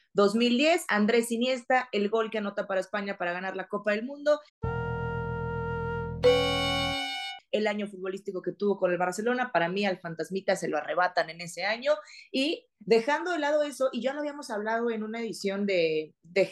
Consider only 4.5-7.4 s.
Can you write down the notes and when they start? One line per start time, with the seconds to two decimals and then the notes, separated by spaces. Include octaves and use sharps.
4.63 E1 A#2 A#4
6.24 C#4 B4 F#5 G5